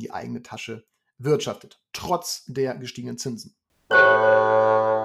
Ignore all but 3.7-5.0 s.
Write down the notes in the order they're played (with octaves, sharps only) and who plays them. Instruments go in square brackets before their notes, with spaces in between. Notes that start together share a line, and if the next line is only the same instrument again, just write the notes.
[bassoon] A2 [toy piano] G4 C5 C#5